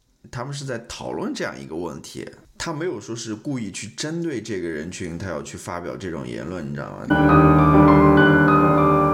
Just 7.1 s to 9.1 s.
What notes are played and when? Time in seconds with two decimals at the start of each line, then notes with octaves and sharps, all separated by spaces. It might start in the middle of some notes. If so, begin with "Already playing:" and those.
Already playing: D#2 D3 G3 D4 G5 F#6
7.29 D#2 D#6
7.59 D6
7.73 D3 G3 D4
7.88 C6
8.17 D#2 F#6
8.48 D#6
8.62 D3 G3 D4
8.78 D6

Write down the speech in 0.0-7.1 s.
他们是在讨论这样一个问题。他没有说是故意去针对这个人群，他要去发表这种言论，你知道吗？